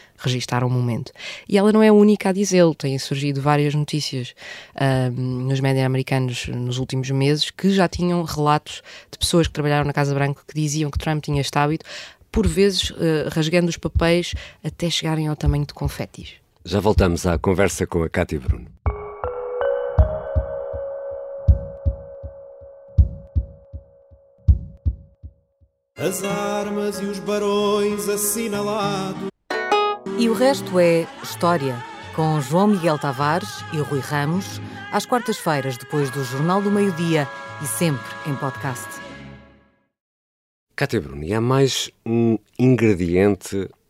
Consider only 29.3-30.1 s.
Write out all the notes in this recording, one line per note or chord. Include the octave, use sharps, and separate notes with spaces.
B2 A3 F#4
G#4